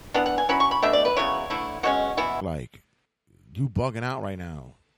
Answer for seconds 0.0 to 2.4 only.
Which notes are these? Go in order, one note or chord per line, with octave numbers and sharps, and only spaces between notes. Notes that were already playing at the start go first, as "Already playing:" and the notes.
E3 B3 D4 F#5
F#5
G#5
F#3 C#4 E4 B5
C#6
B5
B2 A3 D4 E5
D5
B4
C#3 F#3 B3 E4 C#5
D3 A3 E4
B2 G#3 C#4 F#4
E3 B3 E4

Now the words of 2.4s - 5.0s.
like. You bugging out right now.